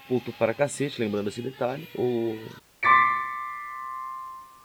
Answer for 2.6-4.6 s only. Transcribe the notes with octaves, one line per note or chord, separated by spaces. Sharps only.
C6 D6 A6 B6 C#7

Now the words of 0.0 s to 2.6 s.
puto para cacete, lembrando esse detalhe, o,